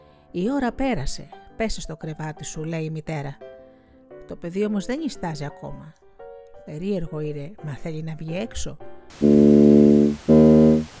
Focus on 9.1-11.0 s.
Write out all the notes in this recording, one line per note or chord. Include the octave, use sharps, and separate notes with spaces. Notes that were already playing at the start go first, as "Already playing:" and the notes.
D2
D#2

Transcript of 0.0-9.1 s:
Η ώρα πέρασε, πέσε στο κρεβάτι σου, λέει η μητέρα. Το παιδί όμως δεν ιστάζει ακόμα. Περίεργο είναι, μα θέλει να βγει έξω,